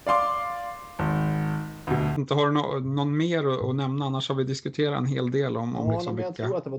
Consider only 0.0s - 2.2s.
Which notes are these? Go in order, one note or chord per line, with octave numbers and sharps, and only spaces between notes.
D5 F5 C6 D6
G#1
D2 B2